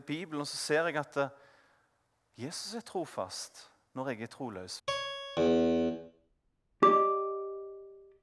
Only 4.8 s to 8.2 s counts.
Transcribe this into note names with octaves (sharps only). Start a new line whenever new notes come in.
C#5
E2
G4 D5 D#5 D6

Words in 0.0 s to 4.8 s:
Bibelen, og så ser jeg at eh, Jesus er trofast når jeg er troløs.